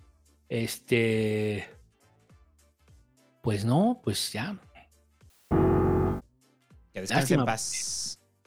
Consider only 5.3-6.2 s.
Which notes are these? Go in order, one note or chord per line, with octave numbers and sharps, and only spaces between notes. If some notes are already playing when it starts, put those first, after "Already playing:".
F#1 D2 B2 E3